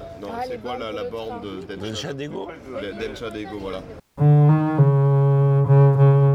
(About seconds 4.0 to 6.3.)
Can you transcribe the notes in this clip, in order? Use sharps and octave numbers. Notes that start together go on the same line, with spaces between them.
D3
D#3
C#3
C#3
C#3